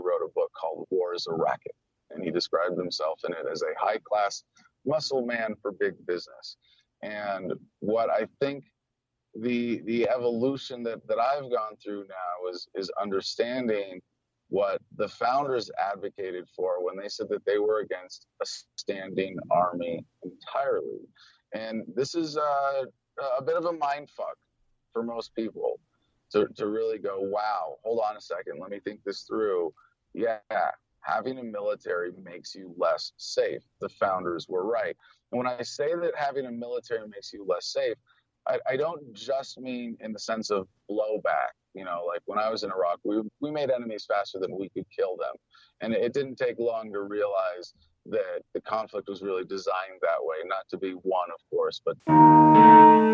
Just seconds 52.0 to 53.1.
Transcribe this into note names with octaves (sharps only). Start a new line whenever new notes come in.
D#2 D#4
A3